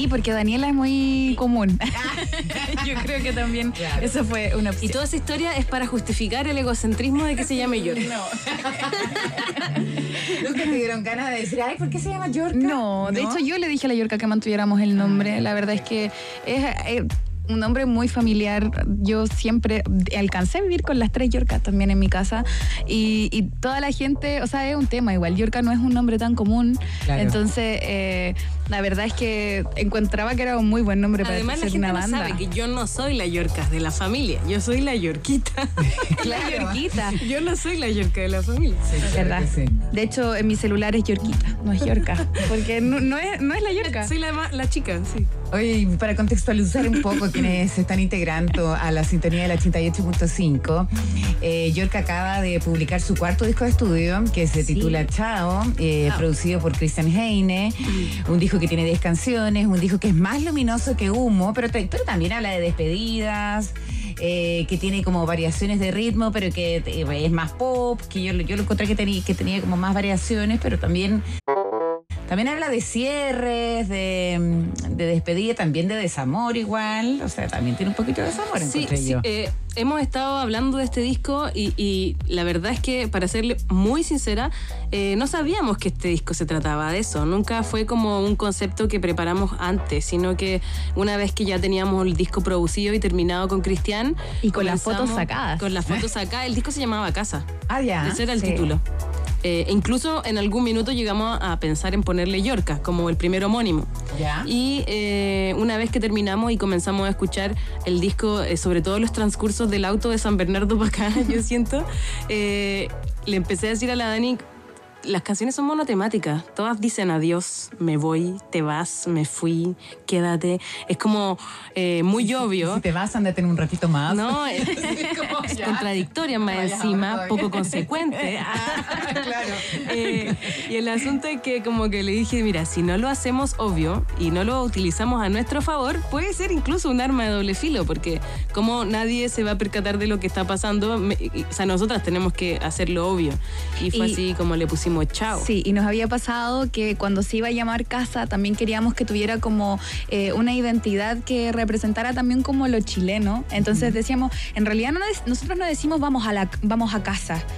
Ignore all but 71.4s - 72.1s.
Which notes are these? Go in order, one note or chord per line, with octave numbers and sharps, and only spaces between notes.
C#3
G3
G2
A2
E3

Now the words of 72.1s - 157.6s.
también habla de cierres, de, mm, de despedida, también de desamor igual, o sea, también tiene un poquito de desamor, Sí, encontré sí, yo. eh, hemos estado hablando de este disco y, y la verdad es que, para serle muy sincera, eh, no sabíamos que este disco se trataba de eso. Nunca fue como un concepto que preparamos antes, sino que una vez que ya teníamos el disco producido y terminado con Cristian. Y con las fotos sacadas. Con las fotos sacadas. El disco se llamaba Casa. ah, ya. Ese era el sí. título. Eh, e incluso en algún minuto llegamos a pensar en ponerle Yorca como el primer homónimo. Ya. Y eh, una vez que terminamos y comenzamos a escuchar el disco, eh, sobre todo los transcursos del auto de San Bernardo para acá, yo siento, le empecé a decir a la Dani, las canciones son monotemáticas, todas dicen adiós, me voy, te vas, me fui, quédate. Es como eh, muy obvio. Si te vas, andate en un ratito más. No, es, como, es contradictoria más Vaya, encima, ahora poco consecuente. Ah, claro. Eh, y el asunto es que como que le dije, mira, si no lo hacemos obvio y no lo utilizamos a nuestro favor, puede ser incluso un arma de doble filo, porque como nadie se va a percatar de lo que está pasando, me- y- o sea, nosotras tenemos que hacerlo obvio. Y fue Y- así como le pusimos chao. Sí, y nos había pasado que cuando se iba a llamar casa también queríamos que tuviera como eh, una identidad que representara también como lo chileno. Entonces decíamos, en realidad no nosotros no decimos vamos a la vamos a casa,